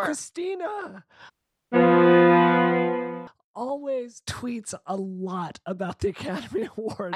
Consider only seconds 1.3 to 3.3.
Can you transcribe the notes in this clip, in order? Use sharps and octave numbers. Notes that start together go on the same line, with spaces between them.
F3 B3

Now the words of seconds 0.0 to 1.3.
Christina